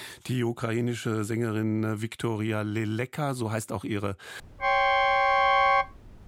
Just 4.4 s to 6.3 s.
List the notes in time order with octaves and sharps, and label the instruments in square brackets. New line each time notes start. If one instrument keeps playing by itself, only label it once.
[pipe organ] C#5 G5 C6 C#6